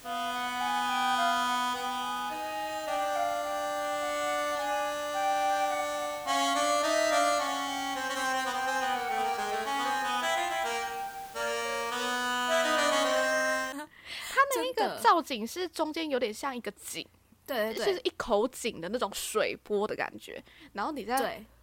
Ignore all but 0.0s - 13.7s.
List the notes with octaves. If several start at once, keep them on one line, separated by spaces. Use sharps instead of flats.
B3 F5
F#5
G#5
G5
F5
F#5
B3 G5
G#5
D#4
D4 G5
F5
G5
F#5
D4 G#5
G5
F#5
G5
F#5
C#4 F5
D4
D#4 E5
D4 F5
C#4 F#5
G5
C4 G#5
C#4
C4
G5
C4
B3
C4 G5
C4 G#5
B3 G5
A#3 F#5
A3 G5
B3
A#3
G#3 G5
A3
C#4 G#5
B3
C4
B3
E4 G5
F4
E4
A#3
A#3 D5
C#5
B3
E4 E5
D#4
D4 D#5
C#4
C4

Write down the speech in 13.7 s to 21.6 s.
那真的。个造景是中间有点像一个井，对对就是一口井的那种水波的感觉，然后你在，